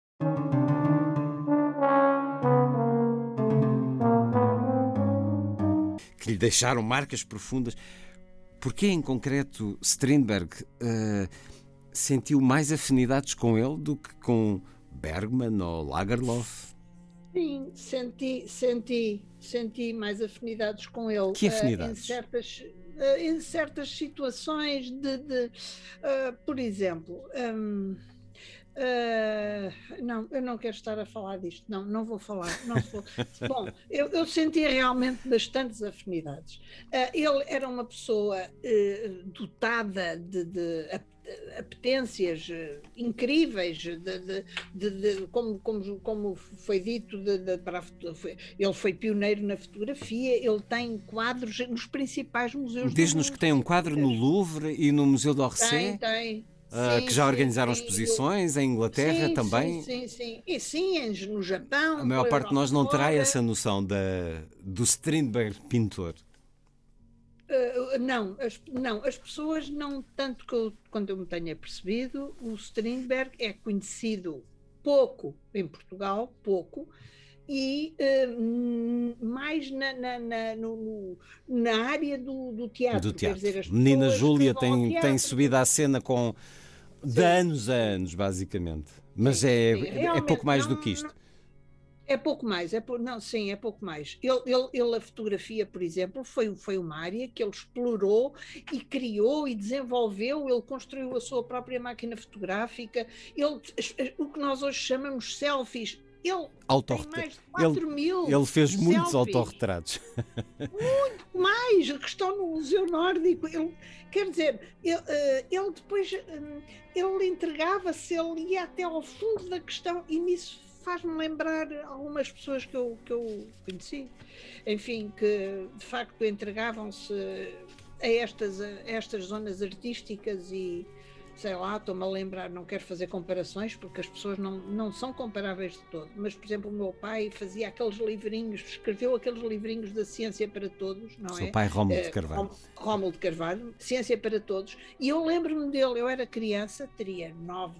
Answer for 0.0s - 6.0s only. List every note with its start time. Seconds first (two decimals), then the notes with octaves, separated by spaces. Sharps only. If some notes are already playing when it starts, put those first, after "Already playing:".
0.21 D#3 C#4
0.37 D3
0.52 C3 D4
0.68 D3
0.85 D#3
1.16 D3
1.47 D4
1.79 C#4
2.42 C#3 B3
2.74 A#3
3.38 C3 A3
3.50 C#3
3.62 C3
4.00 A#2 A#3
4.32 A2 B3
4.64 C4
4.95 G#2 C#4
5.28 D4
5.59 G2 D#4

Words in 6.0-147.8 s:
que lhe deixaram marcas profundas, porquê em concreto Strindberg uh, sentiu mais afinidades com ele do que com Bergman ou Lagerlof? Sim, senti, senti, senti mais afinidades com ele. Que afinidades? Uh, em, certas, uh, em certas situações de, de por exemplo, um, não, eu não quero estar a falar disto, não, não vou falar. Não vou. Bom, eu, eu senti realmente bastantes afinidades. ele era uma pessoa dotada de, de apetências incríveis, de, de, de, como, como, como foi dito, para ele foi pioneiro na fotografia, ele tem quadros nos principais museus. Diz-nos que tem um quadro no Louvre e no Museu d'Orsay. Tem, tem. Uh, sim, que já organizaram sim, exposições em Inglaterra sim, também. Sim, sim. E sim, no Japão. A maior parte de nós não terá essa noção da, do Strindberg pintor. Uh, não, as, não, as pessoas não, tanto que eu, quando eu me tenha percebido, o Strindberg é conhecido pouco em Portugal, pouco, e uh, mais na, na, na, no, na área do, do teatro. Do teatro. Dizer, Menina Júlia tem, tem subido à cena com de anos a anos, basicamente. Mas é, sim. é pouco mais não, do que isto. É pouco mais, é não, sim, é pouco mais. Ele, ele, ele, a fotografia, por exemplo, foi, foi uma área que ele explorou e criou e desenvolveu, ele construiu a sua própria máquina fotográfica, ele, o que nós hoje chamamos selfies, ele Autorret... tem mais de 4 ele, mil. Ele fez selfies. muitos autorretratos. Muito mais, que estão no Museu Nórdico. Ele, quer dizer, ele, eh, ele depois eh, ele entregava-se, ele ia até ao fundo da questão e nisso faz-me lembrar algumas pessoas que eu, que eu conheci, enfim, que de facto entregavam-se a estas, a estas zonas artísticas e sei lá, estou-me a lembrar, não quero fazer comparações porque as pessoas não, não são comparáveis de todo, mas por exemplo o meu pai fazia aqueles livrinhos, escreveu aqueles livrinhos da Ciência para Todos, não Seu é? pai Rómulo de eh, Carvalho. Rómulo de Carvalho, Ciência para Todos, e eu lembro-me dele, eu era criança, teria 9,